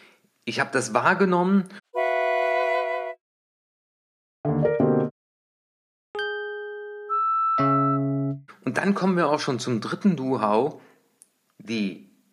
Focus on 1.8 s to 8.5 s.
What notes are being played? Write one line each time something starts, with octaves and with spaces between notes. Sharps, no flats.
F#4 B4 E5 F5
D#2 D3
A#4 D5
B2 D3 A#3 C4 G4
G#4 G6
E6
C#3 C#4 E5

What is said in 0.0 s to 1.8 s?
Ich habe das wahrgenommen